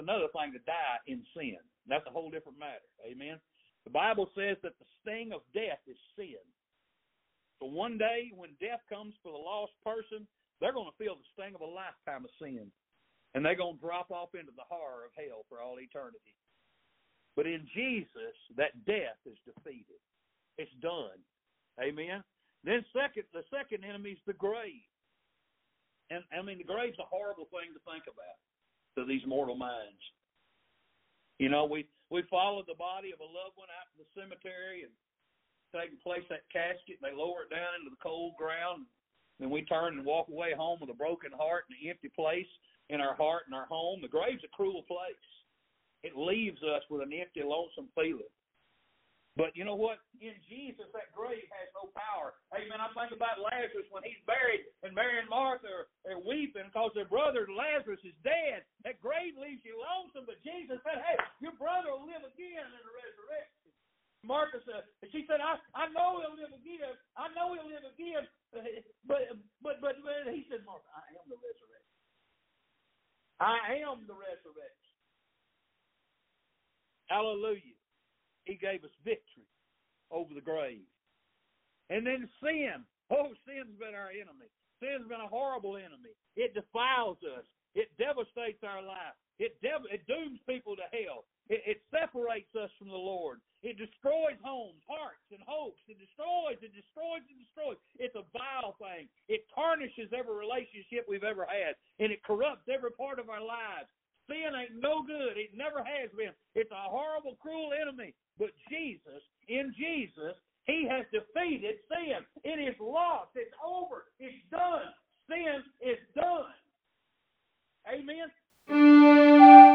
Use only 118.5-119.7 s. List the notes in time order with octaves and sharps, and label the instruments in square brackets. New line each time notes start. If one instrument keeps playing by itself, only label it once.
[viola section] D4
[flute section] G5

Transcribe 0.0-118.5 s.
another thing to die in sin. That's a whole different matter. Amen? The Bible says that the sting of death is sin. So one day when death comes for the lost person, they're going to feel the sting of a lifetime of sin. And they're going to drop off into the horror of hell for all eternity. But in Jesus, that death is defeated. It's done. Amen. Then second, the second enemy is the grave. And I mean, the grave's a horrible thing to think about to these mortal minds. You know, we we followed the body of a loved one out to the cemetery and taken place that casket. And they lower it down into the cold ground. Then we turn and walk away home with a broken heart and an empty place in our heart and our home. The grave's a cruel place. It leaves us with an empty, lonesome feeling. But you know what? In Jesus, that grave has no power. Amen. I think about Lazarus when he's buried, and Mary and Martha are, are weeping because their brother Lazarus is dead. That grave leaves you lonesome, but Jesus said, hey, your brother will live again in the resurrection. Martha said, she said, I, I know he'll live again. I know he'll live again. But, but, but, but he said, Martha, I am the resurrection. I am the resurrection. Hallelujah. He gave us victory over the grave. And then sin. Oh, sin's been our enemy. Sin's been a horrible enemy. It defiles us. It devastates our life. It, it dooms people to hell. It, it separates us from the Lord. It destroys homes, hearts, and hopes. It destroys, it destroys, it destroys. It's a vile thing. It tarnishes every relationship we've ever had, and it corrupts every part of our lives. Sin ain't no good. It never has been. It's a horrible, cruel enemy. But Jesus, in Jesus, he has defeated sin. It is lost. It's over. It's done. Sin is done. Amen.